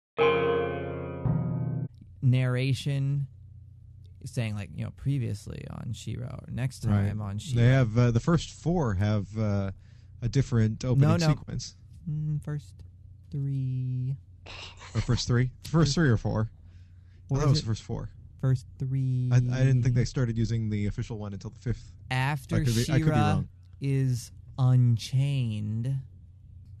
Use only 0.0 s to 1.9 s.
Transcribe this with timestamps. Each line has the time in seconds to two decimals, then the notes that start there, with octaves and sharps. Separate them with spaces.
0.19 F2 C#3 A#4 G#5 C6
1.25 B2 D#3 F3